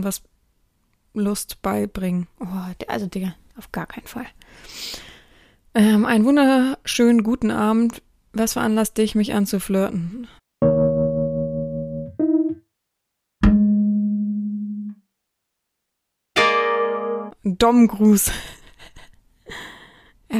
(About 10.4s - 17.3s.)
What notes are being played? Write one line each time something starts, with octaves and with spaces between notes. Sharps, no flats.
C2 D#3 A#3 C#5
D#4 E4
G#3 A3
G#3 A#3 A#4 D5 D#5 F5